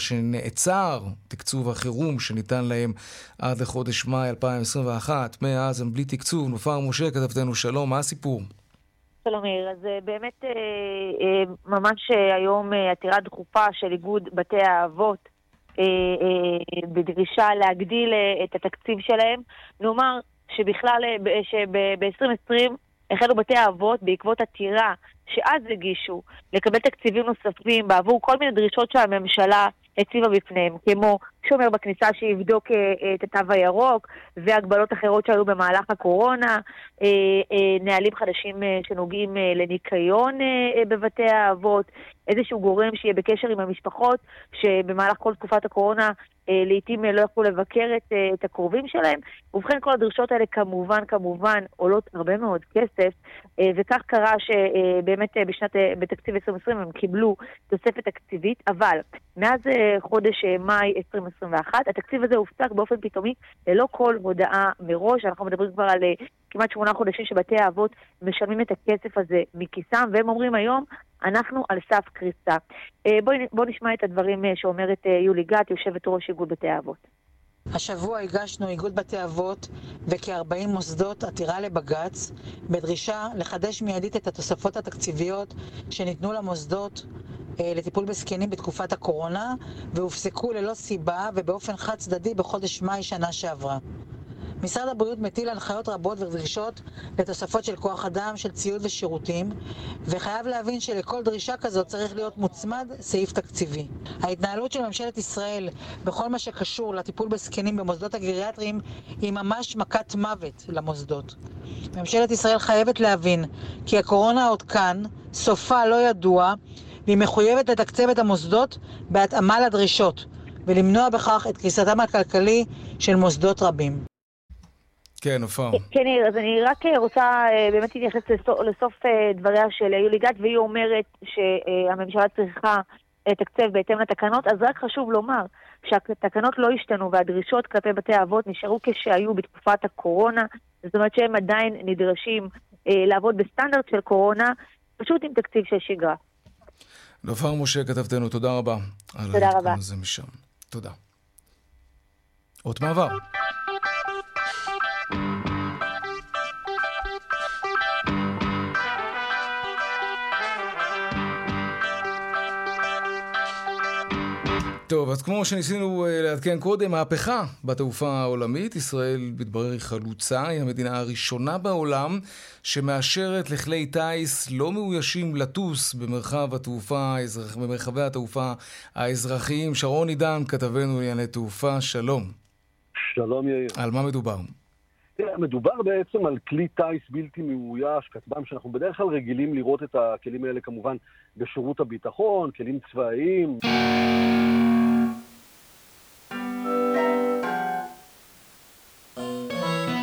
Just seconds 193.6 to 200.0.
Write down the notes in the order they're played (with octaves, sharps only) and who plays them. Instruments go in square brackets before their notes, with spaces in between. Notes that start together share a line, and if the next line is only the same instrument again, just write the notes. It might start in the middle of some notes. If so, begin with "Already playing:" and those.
[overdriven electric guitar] A#3 F#4
[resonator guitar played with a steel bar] G3 [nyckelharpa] B3
[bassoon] G2 [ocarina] E6
[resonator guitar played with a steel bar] C4 E5 A#5
[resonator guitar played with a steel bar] F3 G3 G#4 [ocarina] F#5
[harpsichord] B2 F4
[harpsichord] A#2 F3 [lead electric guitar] C#5
[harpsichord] E3 A#4 [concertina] E4 E5
[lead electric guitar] B3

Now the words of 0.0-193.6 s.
שנעצר תקצוב החירום שניתן להם עד לחודש מאי 2021. מאז הם בלי תקצוב. נופר משה, כתבתנו שלום, מה הסיפור? שלום מאיר, אז אה, באמת אה, אה, ממש היום עתירה דחופה של איגוד בתי האבות בדרישה להגדיל את התקציב שלהם. נאמר שבכלל, שב-2020 החלו בתי האבות בעקבות עתירה שאז הגישו לקבל תקציבים נוספים בעבור כל מיני דרישות שהממשלה הציבה בפניהם, כמו שומר בכניסה שיבדוק אה, אה, את התו הירוק והגבלות אחרות שהיו במהלך הקורונה, אה, נהלים חדשים שנוגעים לניקיון בבתי האבות, איזשהו גורם שיהיה בקשר עם המשפחות שבמהלך כל תקופת הקורונה לעיתים לא יכלו לבקר את, את הקרובים שלהם. ובכן, כל הדרישות האלה כמובן, כמובן, עולות הרבה מאוד כסף, וכך קרה שבאמת בשנת, בתקציב 2020 הם קיבלו תוספת תקציבית, אבל מאז חודש מאי 2020 2021. התקציב הזה הופסק באופן פתאומי ללא כל הודעה מראש. אנחנו מדברים כבר על כמעט שמונה חודשים שבתי האבות משלמים את הכסף הזה מכיסם, והם אומרים היום, אנחנו על סף קריסה. Uh, בואו בוא נשמע את הדברים uh, שאומרת uh, יולי גת, יושבת ראש איגוד בתי האבות. השבוע הגשנו איגוד בתי אבות וכ-40 מוסדות עתירה לבג"ץ בדרישה לחדש מיידית את התוספות התקציביות שניתנו למוסדות אה, לטיפול בזקנים בתקופת הקורונה והופסקו ללא סיבה ובאופן חד צדדי בחודש מאי שנה שעברה. משרד הבריאות מטיל הנחיות רבות ודרישות לתוספות של כוח אדם, של ציוד ושירותים, וחייב להבין שלכל דרישה כזאת צריך להיות מוצמד סעיף תקציבי. ההתנהלות של ממשלת ישראל בכל מה שקשור לטיפול בזקנים במוסדות הגריאטריים היא ממש מכת מוות למוסדות. ממשלת ישראל חייבת להבין כי הקורונה עוד כאן, סופה לא ידוע, והיא מחויבת לתקצב את המוסדות בהתאמה לדרישות, ולמנוע בכך את קריסתם הכלכלי של מוסדות רבים. כן, עופר. כן, אז אני רק רוצה אה, באמת להתייחס לסוף, לסוף אה, דבריה של יולי גת, והיא אומרת שהממשלה צריכה לתקצב בהתאם לתקנות, אז רק חשוב לומר שהתקנות לא השתנו והדרישות כלפי בתי האבות נשארו כשהיו בתקופת הקורונה, זאת אומרת שהם עדיין נדרשים אה, לעבוד בסטנדרט של קורונה, פשוט עם תקציב של שגרה. נופר משה, כתבתנו, תודה רבה. תודה רבה. תודה. אות מעבר. טוב, אז כמו שניסינו אה, לעדכן קודם, מהפכה בתעופה העולמית, ישראל מתברר היא חלוצה, היא המדינה הראשונה בעולם שמאשרת לכלי טיס לא מאוישים לטוס במרחב התעופה, במרחבי התעופה האזרחיים. שרון עידן, כתבנו לענייני תעופה, שלום. שלום יאיר. על מה מדובר? מדובר בעצם על כלי טיס בלתי מאויש, כטב"ם שאנחנו בדרך כלל רגילים לראות את הכלים האלה כמובן בשירות הביטחון, כלים צבאיים,